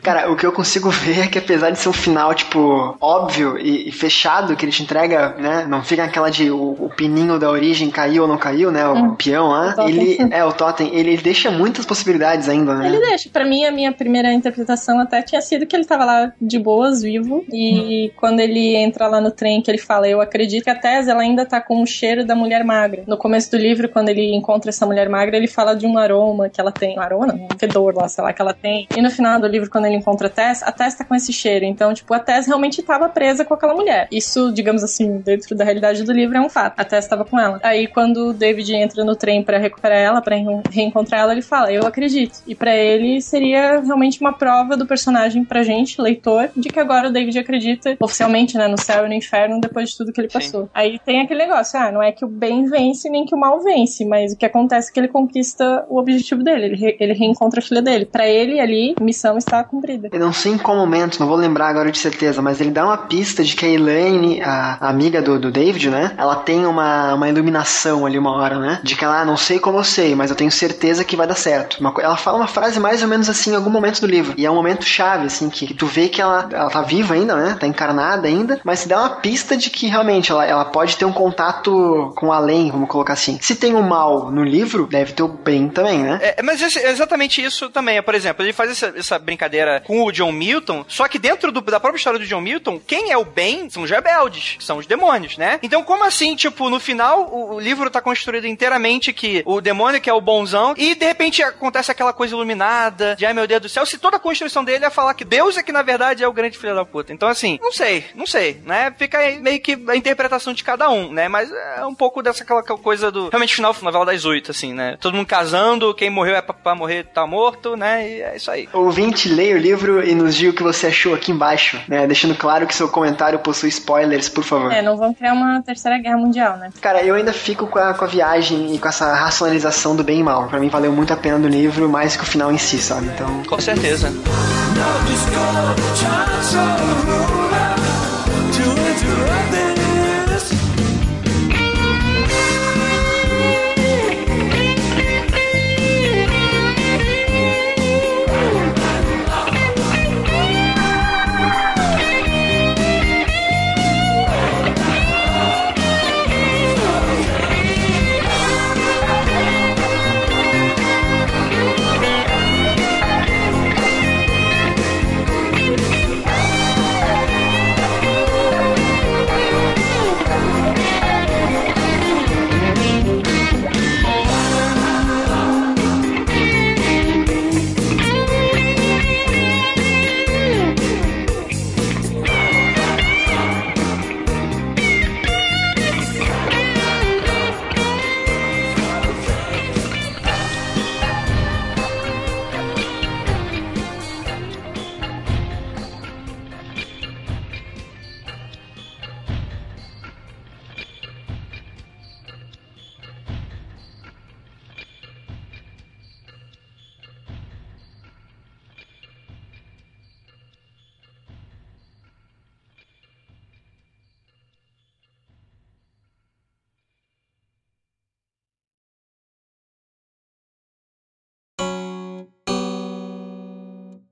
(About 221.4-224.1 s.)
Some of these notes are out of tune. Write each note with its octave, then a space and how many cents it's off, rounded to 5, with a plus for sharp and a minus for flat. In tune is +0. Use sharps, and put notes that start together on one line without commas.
F#3 -5 C#4 +0 B5 +0
F#3 +25 B3 +0 G4 +0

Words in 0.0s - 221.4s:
Cara, o que eu consigo ver que apesar de ser um final, tipo, óbvio e, e fechado, que ele te entrega, né? Não fica aquela de o, o pininho da origem caiu ou não caiu, né? O Hum. peão lá. Ele. É, o Totem, ele deixa muitas possibilidades ainda, né? Ele deixa. Pra mim, a minha primeira interpretação até tinha sido que ele tava lá de boas, vivo. E quando ele entra lá no trem, que ele fala, eu acredito que a Tess, ela ainda tá com o cheiro da mulher magra. No começo do livro, quando ele encontra essa mulher magra, ele fala de um aroma que ela tem. Um aroma? Um fedor lá, sei lá, que ela tem. E no final do livro, quando ele encontra a Tess, a Tess tá com esse cheiro. Então, tipo, a Tess realmente tava presa com aquela mulher. Isso, digamos assim, dentro da realidade do livro, é um fato. A Tess tava com ela. Aí, quando o David entra no trem pra recuperar ela, pra re- reencontrar ela, ele fala, eu acredito. E pra ele, seria realmente uma prova do personagem pra gente, leitor, de que agora o David acredita oficialmente, né, no céu e no inferno, depois de tudo que ele passou. Aí tem aquele negócio, ah, não é que o bem vence nem que o mal vence, mas o que acontece é que ele conquista o objetivo dele, ele, re- ele reencontra a filha dele. Pra ele, ali, a missão está cumprida. Eu não sei em qual momento, não vou lembrar agora de certeza, mas ele dá uma pista de que a Elaine, a, amiga do, do David, né? Ela tem uma, uma iluminação ali uma hora, né? De que ela, ah, não sei como eu sei, mas eu tenho certeza que vai dar certo. Uma ela fala uma frase mais ou menos assim em algum momento do livro. E é um momento chave, assim, que, que tu vê que ela, ela tá viva ainda, né? Tá encarnada ainda, mas se dá uma pista de que realmente ela, ela pode ter um contato com além, vamos colocar assim. Se tem o mal no livro, deve ter o bem também, né? É, mas é exatamente isso também. Por exemplo, ele faz essa, essa brincadeira com o John Milton, só que dentro do- da própria história do John Milton, quem é o bem são os rebeldes, que são os demônios, né? Então, como assim, tipo, no final, o, o livro tá construído inteiramente que o demônio que é o bonzão, e de repente acontece aquela coisa iluminada, de ai meu Deus do céu, se toda a construção dele é falar que Deus é que na verdade é o grande filho da puta. Então, assim, não sei, não sei, né? Fica meio que a interpretação de cada um, né? Mas é um pouco dessa aquela coisa do. Realmente, final, novela das oito, assim, né? Todo mundo casando, quem morreu é pra, pra morrer, tá morto, né? E é isso aí. Ouvinte, leia o livro e nos diga o que você achou aqui embaixo, né? Deixando claro que seu comentário possui spoilers, por favor. É, não vão criar uma terceira guerra mundial, né? Cara, eu ainda fico com a, com a viagem e com essa racionalização do bem e mal. Pra mim valeu muito a pena do livro, mais que o final em si, sabe? Então. Com certeza. Now